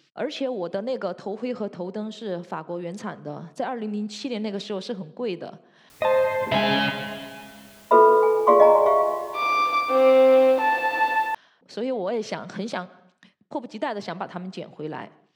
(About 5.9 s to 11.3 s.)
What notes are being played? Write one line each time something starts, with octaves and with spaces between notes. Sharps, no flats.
C5 D#5 A5
C#3 G#3 E5 G#5
F4 F#4 A4 B4 E5 B5
G#5
F4 G#4 D5 F5 C6 C#6
D#5 G#5 A#5
G4 E5 F5 C#6
D6
C4
A5